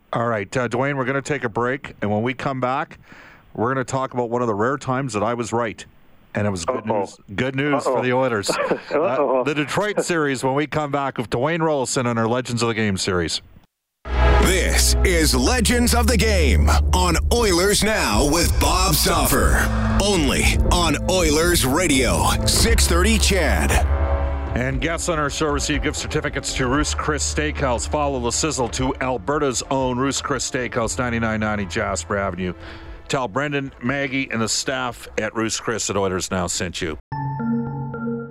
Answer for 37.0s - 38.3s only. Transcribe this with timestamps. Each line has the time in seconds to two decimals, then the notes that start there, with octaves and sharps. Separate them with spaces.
37.12 C#3 A5
37.40 A#3
37.67 C#3
37.94 A#3